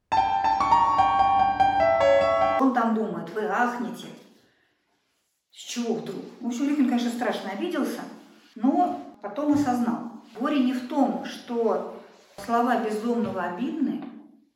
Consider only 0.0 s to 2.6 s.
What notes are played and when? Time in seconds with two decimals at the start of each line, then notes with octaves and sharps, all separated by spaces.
0.12 A5
0.17 G5
0.44 A5
0.60 C#6
0.71 A#5
0.98 G5
1.19 G5
1.39 G5
1.60 G5
1.80 E5
2.00 C#5
2.21 E5
2.41 G5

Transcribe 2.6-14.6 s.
он там думает, вы ахнете. С чего вдруг? Общем, Рюхин, конечно, страшно обиделся, но потом осознал. Горе не в том, что слова безумного обидны,